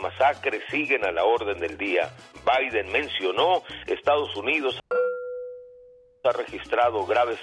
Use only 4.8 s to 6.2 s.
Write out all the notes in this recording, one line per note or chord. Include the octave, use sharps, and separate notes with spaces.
B4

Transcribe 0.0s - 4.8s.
masacres siguen a la orden del día. Biden mencionó Estados Unidos